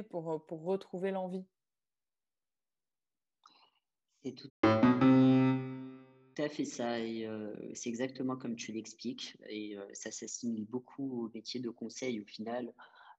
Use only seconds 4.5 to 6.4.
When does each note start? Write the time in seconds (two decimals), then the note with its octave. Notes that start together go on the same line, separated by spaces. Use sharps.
4.63 A2
4.83 B2
5.01 C3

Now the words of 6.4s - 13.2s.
à fait ça et c'est exactement comme tu l'expliques et ça s'assimile beaucoup au métier de conseil au final. euh,